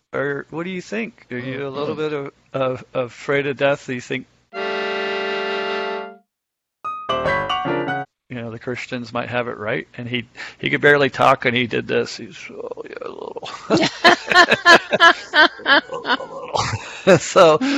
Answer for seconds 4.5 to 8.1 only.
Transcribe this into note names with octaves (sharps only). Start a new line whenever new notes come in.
G3 A3 F5
D#6
D#1 C5 E5 D6 F#7
G1 C#5 B5 G6 B6
F#5 C#6 D6 F7 F#7
C#3 F3 D4 A#4
C#3 F#5 F#6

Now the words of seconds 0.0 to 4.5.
Or what do you think? Are you a oh, little oh. bit of, of, afraid of death? Do you think